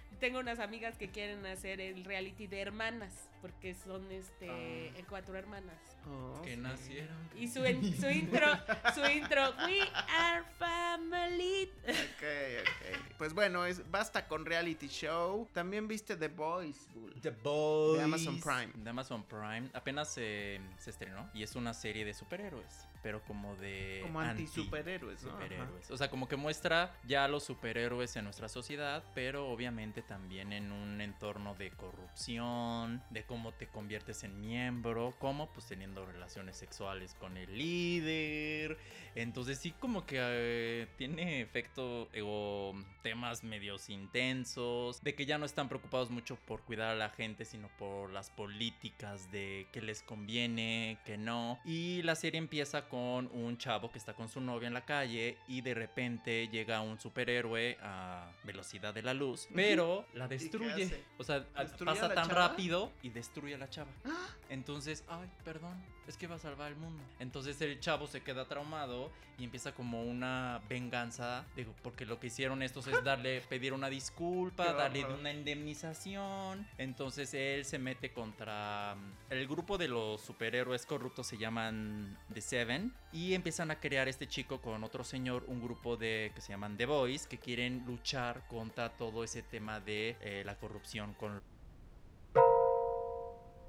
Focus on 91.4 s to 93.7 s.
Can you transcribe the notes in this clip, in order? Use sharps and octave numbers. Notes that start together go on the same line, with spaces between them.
A#4 C5 F5 A#5 B5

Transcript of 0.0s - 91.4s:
Tengo unas amigas que quieren hacer el reality de hermanas, porque son este Ah. eh, cuatro hermanas. Oh, Que sí. nacieron. Y su, en- su intro, su intro, We are family. Ok, ok. Pues bueno, es basta con reality show. También viste The Boys, Bull. The Boys. De Amazon Prime. De Amazon Prime. Apenas se, se estrenó. Y es una serie de superhéroes. Pero como de. Como anti-superhéroes, ¿no? Superhéroes. O sea, como que muestra ya a los superhéroes en nuestra sociedad. Pero obviamente también en un entorno de corrupción. De cómo te conviertes en miembro. Cómo, pues teniendo relaciones sexuales con el líder. Entonces, sí, como que eh, tiene efectos cierto o temas medios intensos, de que ya no están preocupados mucho por cuidar a la gente, sino por las políticas de qué les conviene, qué no. Y la serie empieza con un chavo que está con su novia en la calle y de repente llega un superhéroe a velocidad de la luz, pero la destruye. O sea, ¿Destruye a pasa tan chava? rápido y destruye a la chava. Entonces, ay, perdón, es que va a salvar el mundo. Entonces el chavo se queda traumado y empieza como una venganza, digo, porque lo que hicieron estos es darle, pedir una disculpa, darle una indemnización. Entonces él se mete contra mm, el grupo de los superhéroes corruptos se llaman The Seven y empiezan a crear este chico con otro señor un grupo de que se llaman The Boys que quieren luchar contra todo ese tema de eh, la corrupción con